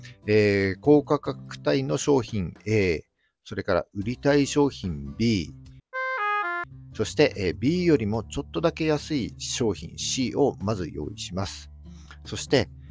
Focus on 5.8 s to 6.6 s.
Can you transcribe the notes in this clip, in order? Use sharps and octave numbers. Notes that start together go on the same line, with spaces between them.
C5
G#4
F4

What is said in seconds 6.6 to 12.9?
そして、え B よりもちょっとだけ安い商品 C をまず用意します。そして、